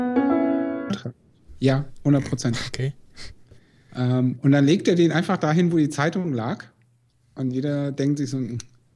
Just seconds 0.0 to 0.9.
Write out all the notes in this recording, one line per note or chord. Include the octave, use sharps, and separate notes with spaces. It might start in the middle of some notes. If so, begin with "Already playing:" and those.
Already playing: B3
C#4
E4